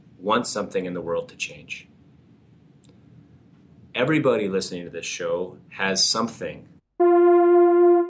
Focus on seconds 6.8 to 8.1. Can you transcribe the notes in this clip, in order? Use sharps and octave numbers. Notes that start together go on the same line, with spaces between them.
F4